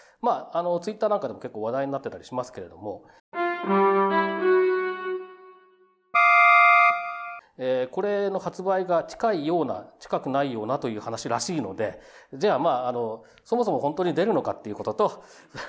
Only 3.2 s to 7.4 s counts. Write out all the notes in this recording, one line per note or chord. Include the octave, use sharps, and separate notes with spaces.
F4
G3
E4
F#4
F5 D6 D#6